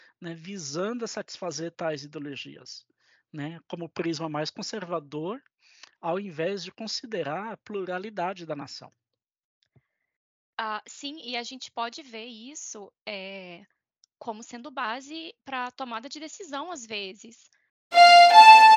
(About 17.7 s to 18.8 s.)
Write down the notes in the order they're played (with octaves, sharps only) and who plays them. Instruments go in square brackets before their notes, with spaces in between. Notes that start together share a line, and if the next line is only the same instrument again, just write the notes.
[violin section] F5
A5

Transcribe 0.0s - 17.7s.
né, visando a satisfazer tais ideologias, como prisma mais conservador, ao invés de considerar a pluralidade da nação. Ah, sim, e a gente pode ver isso é, como sendo base para a tomada de decisão, às vezes.